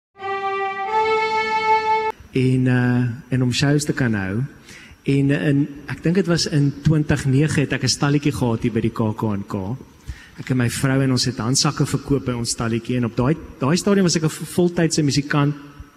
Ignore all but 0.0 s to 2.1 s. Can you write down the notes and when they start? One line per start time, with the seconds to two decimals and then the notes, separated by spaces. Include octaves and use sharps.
0.19 G4
0.88 A4